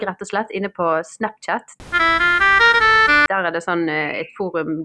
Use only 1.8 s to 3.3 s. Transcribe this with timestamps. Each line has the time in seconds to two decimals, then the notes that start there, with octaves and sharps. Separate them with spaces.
1.93 F4
1.99 E4
2.20 F4
2.40 G4
2.60 A#4
2.74 A#4
2.80 A4
3.08 D4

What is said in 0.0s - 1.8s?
rett og slett inne på Snapchat.